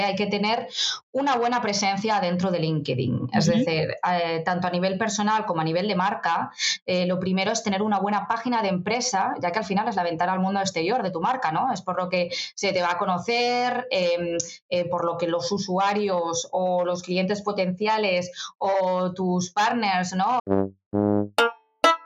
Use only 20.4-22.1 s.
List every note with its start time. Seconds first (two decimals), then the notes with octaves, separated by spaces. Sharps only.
20.48 G2
20.93 G#2
21.38 A#3
21.84 E4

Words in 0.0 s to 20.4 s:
Hay que tener una buena presencia dentro de LinkedIn. Es decir, eh, tanto a nivel personal como a nivel de marca, eh, lo primero es tener una buena página de empresa, ya que al final es la ventana al mundo exterior de tu marca, ¿no? Es por lo que se te va a conocer, em, por lo que los usuarios o los clientes potenciales o tus partners, ¿no?